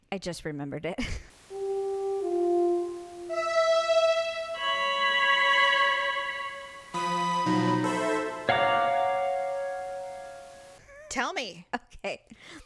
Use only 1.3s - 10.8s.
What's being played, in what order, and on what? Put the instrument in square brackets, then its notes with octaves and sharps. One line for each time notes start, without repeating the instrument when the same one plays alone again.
[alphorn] G4
F4
[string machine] E5
[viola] C#5 B5
[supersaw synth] F3 D#6 B6 [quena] B5
[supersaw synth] B2 F3 F#3 [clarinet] D#4
[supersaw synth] A4 C5 E5
[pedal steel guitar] C#5 F5 F#5 A#5 D6